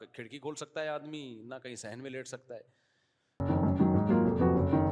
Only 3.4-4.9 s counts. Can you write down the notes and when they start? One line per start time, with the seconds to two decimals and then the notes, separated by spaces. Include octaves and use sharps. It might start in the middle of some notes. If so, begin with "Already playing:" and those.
Already playing: F#1
3.49 F2 D#3
3.63 F#2
3.79 D#3 F#3
3.94 G#2
4.09 F#3 A#3 F4
4.25 F1
4.39 F2 F3 B3 F#4
4.54 F#1
4.73 D#3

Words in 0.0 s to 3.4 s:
کھڑکی کھول سکتا ہے آدمی نہ کہیں سہن میں لیٹ سکتا ہے